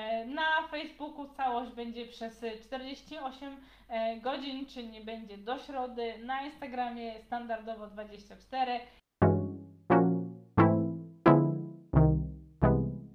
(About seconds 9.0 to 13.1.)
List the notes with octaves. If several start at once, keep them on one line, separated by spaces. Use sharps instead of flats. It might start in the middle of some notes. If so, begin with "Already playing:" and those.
G2 E3 G#3 C#4 F#4
A#2 F3 A#3 C#4 F#4
G#2 E3 A3 C4 E4
D3 F3 G#3 B3 E4
C2 C3 D#3
C2 C3 E3 G#3 B3